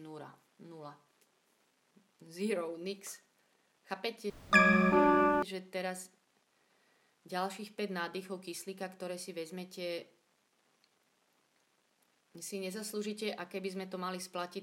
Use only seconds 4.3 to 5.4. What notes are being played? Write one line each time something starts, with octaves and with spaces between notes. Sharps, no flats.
F#3 G#3 D6 G#6 D7
D4 F#4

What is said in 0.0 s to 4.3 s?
nula, nula zero, nix. Chápete,